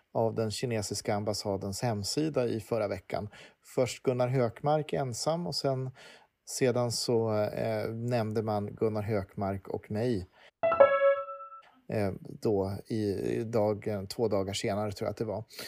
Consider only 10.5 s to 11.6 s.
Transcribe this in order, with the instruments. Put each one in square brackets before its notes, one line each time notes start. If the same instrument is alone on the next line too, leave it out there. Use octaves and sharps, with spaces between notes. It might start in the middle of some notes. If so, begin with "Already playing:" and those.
[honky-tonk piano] E5
E6
C#5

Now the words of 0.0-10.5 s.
av den kinesiska ambassadens hemsida i förra veckan. Först Gunnar Hökmark ensam och sen sedan så eh, nämnde man Gunnar Hökmark och mig eh,